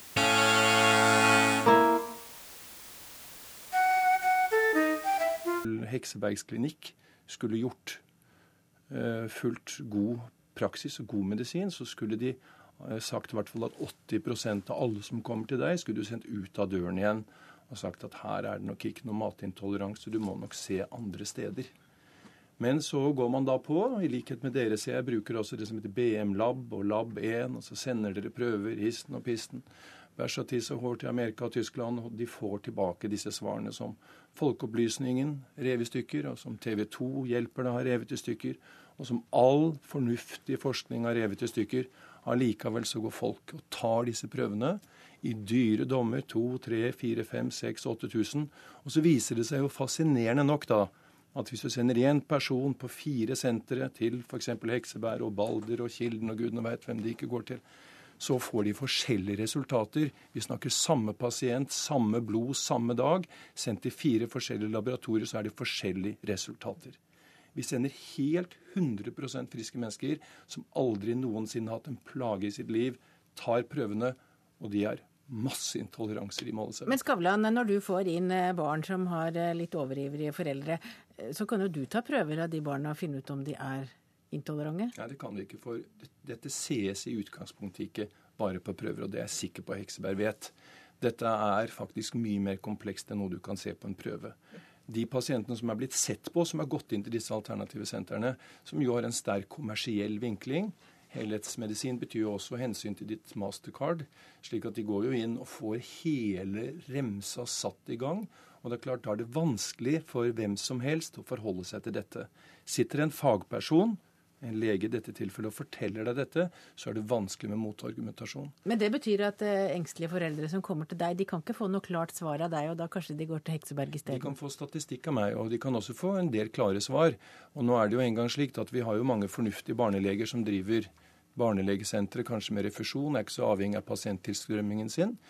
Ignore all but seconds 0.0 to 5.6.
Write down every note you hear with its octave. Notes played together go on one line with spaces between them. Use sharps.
A2 C#4 F5
A#3 E4
F#5
F#5
A4
D#4
G5
E5
F4